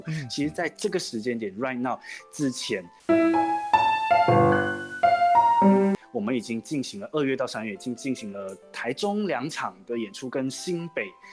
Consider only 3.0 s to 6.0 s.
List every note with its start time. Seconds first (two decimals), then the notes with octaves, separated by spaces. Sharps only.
3.09 E4
3.34 G#5
3.73 A5
4.11 F5
4.28 G1
4.52 F#6
5.03 F5
5.35 A#5
5.62 G3